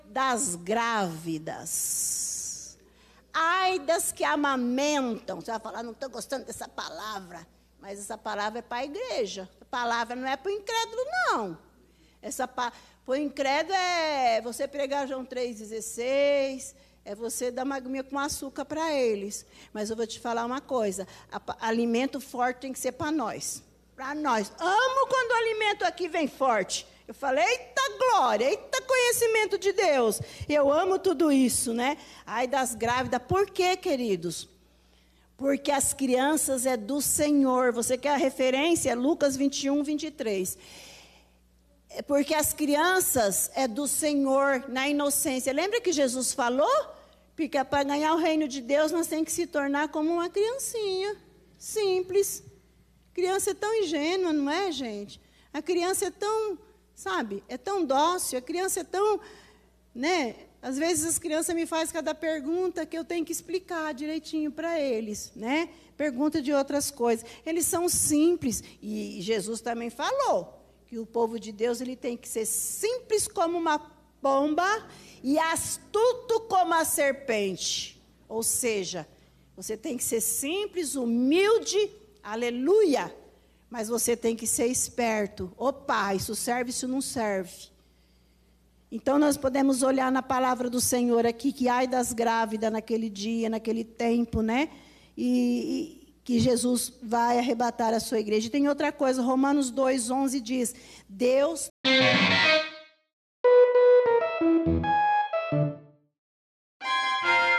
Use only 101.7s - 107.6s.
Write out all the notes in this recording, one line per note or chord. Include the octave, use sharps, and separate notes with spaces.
C4
B2
F#2 G3
A#4 E5
D#4
B4
B4
A#4
E5
E4
E2
G#5
E5
D3
G5 C6 G#6
F4 C5 F5 G#5 A#5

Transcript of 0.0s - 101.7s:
das grávidas, ai das que amamentam. Você vai falar, não estou gostando dessa palavra, mas essa palavra é para a igreja. A palavra não é para o incrédulo, não. Essa para o incrédulo é você pregar João 3,16, é você dar uma aguinha com açúcar para eles. Mas eu vou te falar uma coisa: alimento forte tem que ser para nós. Para nós. Amo quando o alimento aqui vem forte. Eu falei, eita glória, eita conhecimento de Deus. Eu amo tudo isso, né? Ai das grávidas. Por quê, queridos? Porque as crianças é do Senhor. Você quer a referência? Lucas 21, 23. É porque as crianças é do Senhor na inocência. Lembra que Jesus falou? Porque para ganhar o reino de Deus nós temos que se tornar como uma criancinha. Simples. Criança é tão ingênua, não é, gente? A criança é tão Sabe? É tão dócil, a criança é tão. Né? Às vezes as crianças me fazem cada pergunta que eu tenho que explicar direitinho para eles, né? Pergunta de outras coisas. Eles são simples e Jesus também falou que o povo de Deus ele tem que ser simples como uma pomba e astuto como a serpente. Ou seja, você tem que ser simples, humilde, aleluia, mas você tem que ser esperto. Opa, isso serve, isso não serve. Então nós podemos olhar na palavra do Senhor aqui, que ai das grávidas naquele dia, naquele tempo, né? E, e que Jesus vai arrebatar a sua igreja. E tem outra coisa, Romanos 2,11 diz: Deus